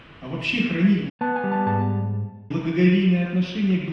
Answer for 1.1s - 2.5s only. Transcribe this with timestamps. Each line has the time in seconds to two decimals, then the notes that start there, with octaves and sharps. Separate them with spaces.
1.21 B3 A5
1.36 G#5
1.44 G3
1.52 A5
1.66 G#2 A5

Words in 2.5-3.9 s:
благоговейное отношение к